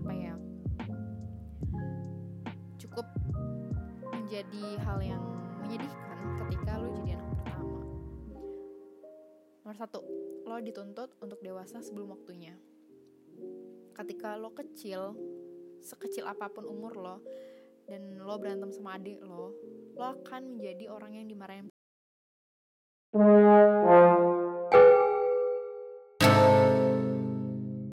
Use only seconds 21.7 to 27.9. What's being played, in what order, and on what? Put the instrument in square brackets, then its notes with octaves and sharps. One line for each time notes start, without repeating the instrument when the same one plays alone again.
[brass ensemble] G#3
F3
[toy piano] G#4 B4 G5 G#5
[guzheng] G#2 C3 A4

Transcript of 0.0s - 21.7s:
apa ya cukup menjadi hal yang menyedihkan ketika lo jadi anak pertama. Nomor satu lo dituntut untuk dewasa sebelum waktunya. Ketika lo kecil sekecil apa pun umur lo dan lo berantem sama adik lo lo akan menjadi orang yang dimarahin